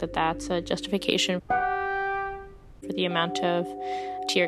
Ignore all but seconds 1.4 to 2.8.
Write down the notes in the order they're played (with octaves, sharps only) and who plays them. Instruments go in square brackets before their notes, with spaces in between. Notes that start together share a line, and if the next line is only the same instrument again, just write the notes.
[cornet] G4 [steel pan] F#5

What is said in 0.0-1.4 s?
that that's a justification